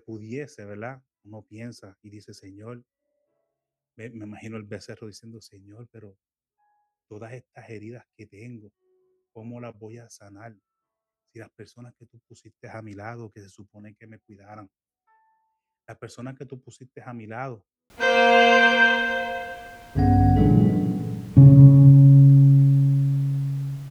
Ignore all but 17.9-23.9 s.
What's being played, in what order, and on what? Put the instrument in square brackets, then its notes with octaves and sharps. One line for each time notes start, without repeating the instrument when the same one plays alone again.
[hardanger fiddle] A#3 [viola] C5 [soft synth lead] G6
[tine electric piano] A#1 G2 D3 B3 C#4 F#5
A#2 E3 F#3 G#3 D4 A4
[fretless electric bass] C#3 C#4